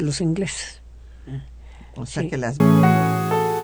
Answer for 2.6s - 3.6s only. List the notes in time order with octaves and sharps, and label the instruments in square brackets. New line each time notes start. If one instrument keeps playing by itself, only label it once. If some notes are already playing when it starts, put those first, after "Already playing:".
Already playing: [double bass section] A2 E3 A3 C#4 [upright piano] G#4
[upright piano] F#4
A4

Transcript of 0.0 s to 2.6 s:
los ingleses. O sea Sí. que las